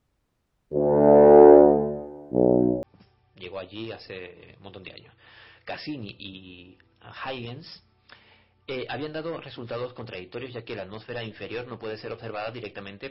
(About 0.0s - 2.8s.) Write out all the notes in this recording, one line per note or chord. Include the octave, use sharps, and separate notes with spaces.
D2
B1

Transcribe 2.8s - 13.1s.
llegó allí hace un montón de años. Cassini y Huygens eh, habían dado resultados contradictorios ya que la atmósfera inferior no puede ser observada directamente